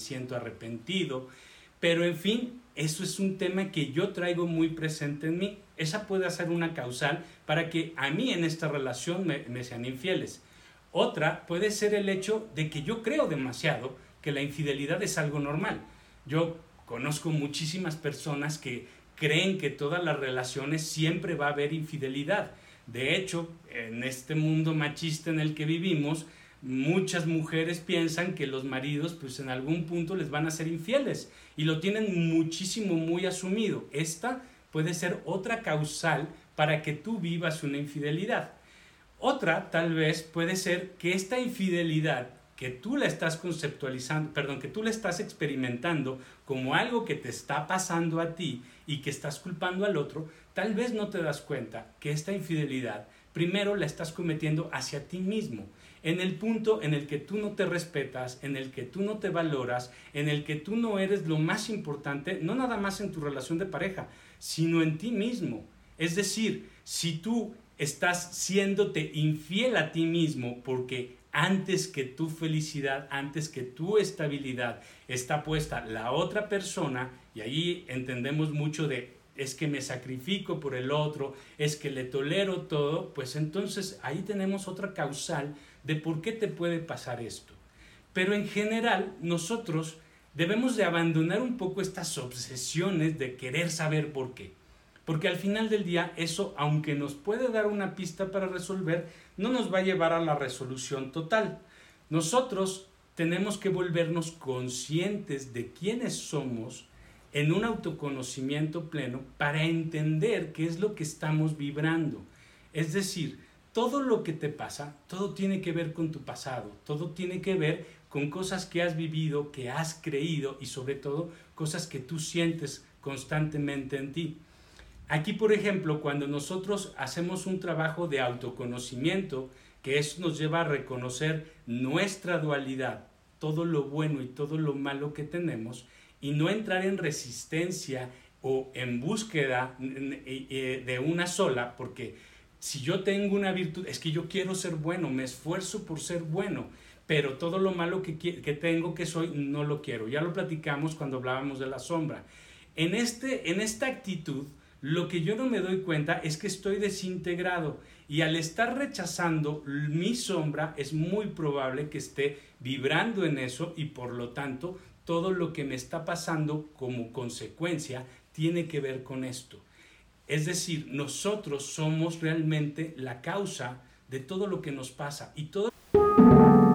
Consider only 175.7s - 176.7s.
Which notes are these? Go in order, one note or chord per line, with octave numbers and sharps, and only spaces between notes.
G#4
F#3 G#3 A#3 B3 C#4 A4
D3 G4 A4 D#5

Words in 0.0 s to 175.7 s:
siento arrepentido, pero en fin, eso es un tema que yo traigo muy presente en mí. Esa puede ser una causal para que a mí en esta relación me, me sean infieles. Otra puede ser el hecho de que yo creo demasiado que la infidelidad es algo normal. Yo conozco muchísimas personas que creen que todas las relaciones siempre va a haber infidelidad. De hecho, en este mundo machista en el que vivimos, muchas mujeres piensan que los maridos pues en algún punto les van a ser infieles y lo tienen muchísimo muy asumido. Esta puede ser otra causal para que tú vivas una infidelidad. Otra tal vez puede ser que esta infidelidad que tú la estás conceptualizando, perdón, que tú la estás experimentando como algo que te está pasando a ti y que estás culpando al otro, tal vez no te das cuenta que esta infidelidad primero la estás cometiendo hacia ti mismo, en el punto en el que tú no te respetas, en el que tú no te valoras, en el que tú no eres lo más importante, no nada más en tu relación de pareja, sino en ti mismo. Es decir, si tú estás siéndote infiel a ti mismo porque antes que tu felicidad, antes que tu estabilidad está puesta la otra persona, y ahí entendemos mucho de es que me sacrifico por el otro, es que le tolero todo, pues entonces ahí tenemos otra causal de por qué te puede pasar esto. Pero en general nosotros debemos de abandonar un poco estas obsesiones de querer saber por qué. Porque al final del día eso, aunque nos puede dar una pista para resolver, no nos va a llevar a la resolución total. Nosotros tenemos que volvernos conscientes de quiénes somos en un autoconocimiento pleno para entender qué es lo que estamos vibrando. Es decir, todo lo que te pasa, todo tiene que ver con tu pasado, todo tiene que ver con cosas que has vivido, que has creído y sobre todo cosas que tú sientes constantemente en ti. Aquí, por ejemplo, cuando nosotros hacemos un trabajo de autoconocimiento, que eso nos lleva a reconocer nuestra dualidad, todo lo bueno y todo lo malo que tenemos, y no entrar en resistencia o en búsqueda de una sola, porque si yo tengo una virtud, es que yo quiero ser bueno, me esfuerzo por ser bueno, pero todo lo malo que, que tengo, que soy, no lo quiero. Ya lo platicamos cuando hablábamos de la sombra. En, este, en esta actitud, lo que yo no me doy cuenta es que estoy desintegrado y al estar rechazando mi sombra es muy probable que esté vibrando en eso y por lo tanto todo lo que me está pasando como consecuencia tiene que ver con esto. Es decir, nosotros somos realmente la causa de todo lo que nos pasa y todo